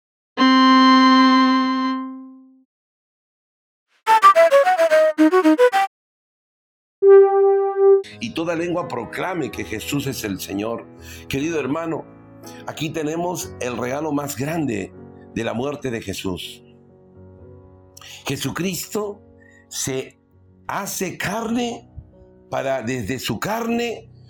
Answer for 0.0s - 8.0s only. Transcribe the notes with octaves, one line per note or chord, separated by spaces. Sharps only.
C4 C6
A5
D6
E5
C#5
F#5
E5
D#5
D#4
F#4
D#4
B4
G5
G4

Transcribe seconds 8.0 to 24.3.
y toda lengua proclame que Jesús es el Señor. Querido hermano, aquí tenemos el regalo más grande de la muerte de Jesús. Jesucristo se hace carne para desde su carne